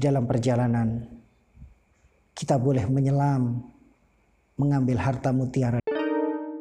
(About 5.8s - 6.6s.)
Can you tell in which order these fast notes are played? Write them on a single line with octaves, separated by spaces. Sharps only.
A4 D4 D#4 A#4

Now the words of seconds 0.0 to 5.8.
dalam perjalanan kita boleh menyelam mengambil harta mutiara